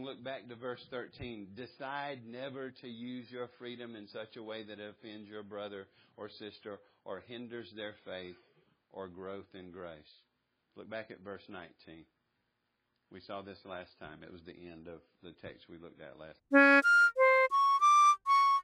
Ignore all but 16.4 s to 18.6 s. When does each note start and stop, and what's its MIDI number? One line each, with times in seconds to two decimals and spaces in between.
16.52 16.79 61
16.84 17.06 89
17.17 17.46 72
17.51 17.80 85
17.81 18.10 86
18.27 18.56 85